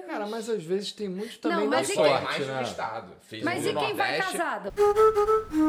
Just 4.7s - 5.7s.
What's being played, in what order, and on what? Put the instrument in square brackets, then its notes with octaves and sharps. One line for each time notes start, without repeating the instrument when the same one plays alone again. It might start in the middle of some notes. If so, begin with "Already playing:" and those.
[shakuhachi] G#4
A4
G#4
A4
D#4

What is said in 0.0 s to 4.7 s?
Cara, mas às vezes tem muito também Não, mas quem- sorte, mais um né? estado. Fiz Mas um e do quem vai Nordeste, casado?